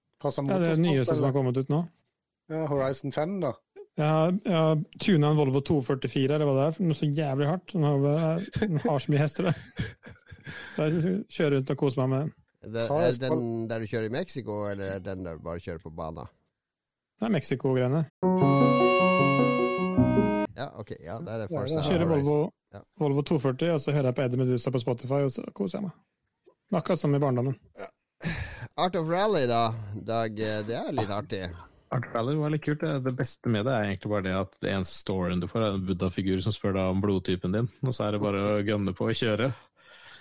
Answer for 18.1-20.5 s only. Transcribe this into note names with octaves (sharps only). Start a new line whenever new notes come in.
F#3
C#3 C#5
B3
F#4
F#3
C#3
B3
F#4
F#3
B1 D#4
G#3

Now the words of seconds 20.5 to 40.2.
Ja, ok. Ja, der er Ja, Forsa. Jeg kjører Volvo, Ja. Volvo 240, og så hører jeg på Eddie Medusa på Spotify, og så koser jeg meg. Akkurat som i barndommen. Art of Rally, da. Dag, eh, det er litt artig. Art of Rally var litt kult. Det, det beste med det er egentlig bare det at det eneste storyen du får, er en buddha-figur som spør deg om blodtypen din, og så er det bare å gønne på å kjøre.